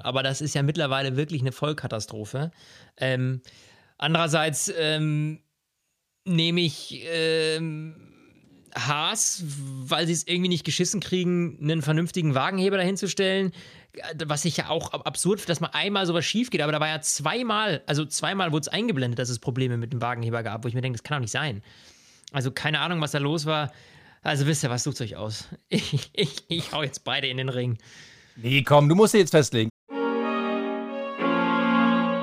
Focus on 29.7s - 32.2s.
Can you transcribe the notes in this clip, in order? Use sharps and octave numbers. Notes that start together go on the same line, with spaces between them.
G3 A#3 C#4 A#4
D#5
C#5
F3 A#3 C#4
C#5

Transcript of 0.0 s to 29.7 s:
Aber das ist ja mittlerweile wirklich eine Vollkatastrophe. Ähm, andererseits ähm, nehme ich ähm, Haas, weil sie es irgendwie nicht geschissen kriegen, einen vernünftigen Wagenheber dahinzustellen. Was ich ja auch absurd, dass mal einmal sowas schief geht, aber da war ja zweimal, also zweimal wurde es eingeblendet, dass es Probleme mit dem Wagenheber gab, wo ich mir denke, das kann doch nicht sein. Also keine Ahnung, was da los war. Also wisst ihr, was sucht euch aus? Ich, ich, ich hau jetzt beide in den Ring. Nee, komm, du musst dir jetzt festlegen.